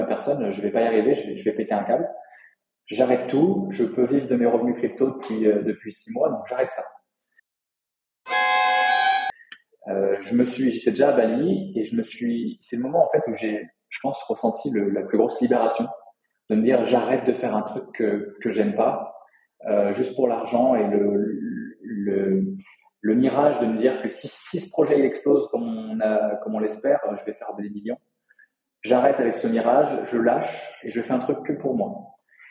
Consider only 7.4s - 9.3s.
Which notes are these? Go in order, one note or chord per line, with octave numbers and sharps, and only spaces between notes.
C5 F#5 G#5
G5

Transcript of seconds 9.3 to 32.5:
euh, je me suis j'étais déjà à Bali et je me suis c'est le moment en fait où j'ai je pense ressenti le, la plus grosse libération de me dire j'arrête de faire un truc que que j'aime pas euh, juste pour l'argent et le, le le mirage de me dire que si, si ce projet il explose comme on a comme on l'espère, je vais faire des millions. J'arrête avec ce mirage, je lâche et je fais un truc que pour moi.